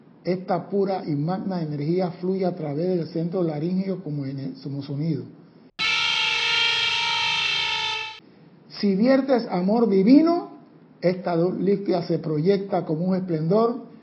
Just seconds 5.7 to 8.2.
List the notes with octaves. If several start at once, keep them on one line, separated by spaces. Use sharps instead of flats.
A4 A#4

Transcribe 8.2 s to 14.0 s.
Si viertes amor divino, esta líquida se proyecta como un esplendor